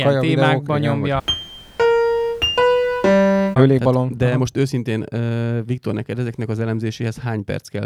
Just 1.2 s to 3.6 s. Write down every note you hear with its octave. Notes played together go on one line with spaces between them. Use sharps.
G7
A#4
F7
B4
G3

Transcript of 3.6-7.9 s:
Hőlékbalon. De Aha. most őszintén, uh, Viktor, neked ezeknek az elemzéséhez hány perc kell?